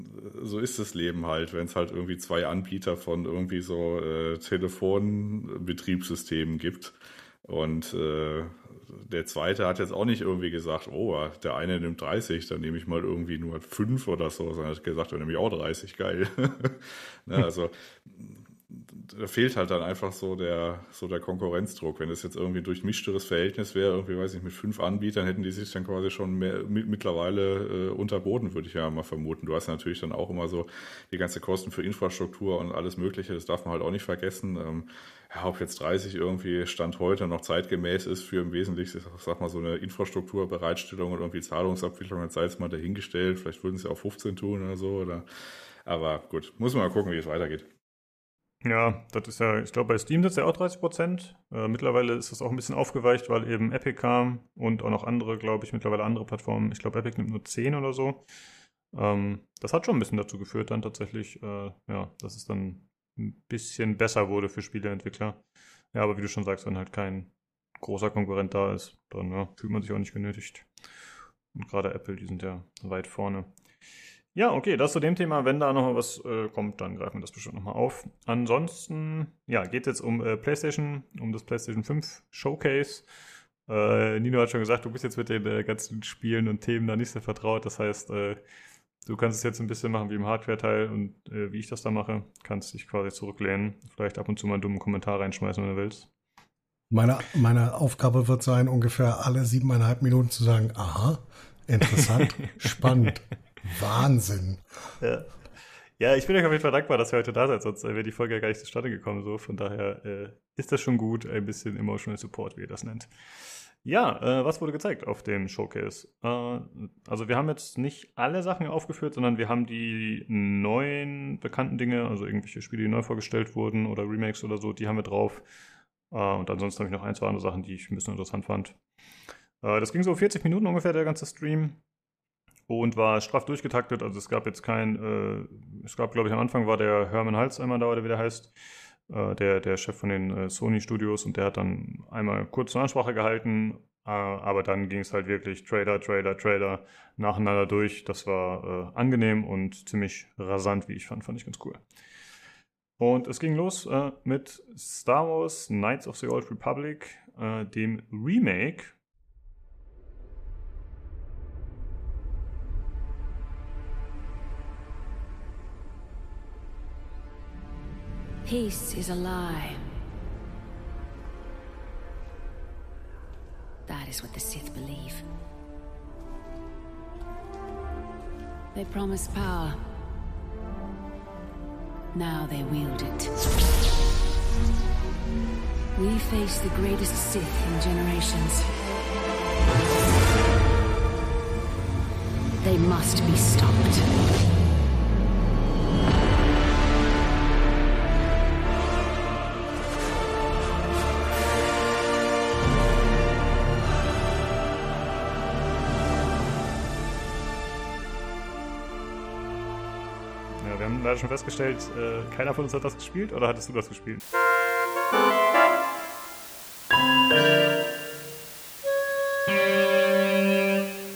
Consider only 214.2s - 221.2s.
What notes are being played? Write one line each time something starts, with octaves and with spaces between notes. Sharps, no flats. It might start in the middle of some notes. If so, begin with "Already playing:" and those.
F4 A#4 C5
F4 C#5 C#6
G#3 B3 C4 A4 D6 F#6
E5 C6
C#4 E4 F4 D5 E5 F5
C#3 C4 B5 G#6 F7
D3 F3 A#4 D5 E5 G6
C#5
G3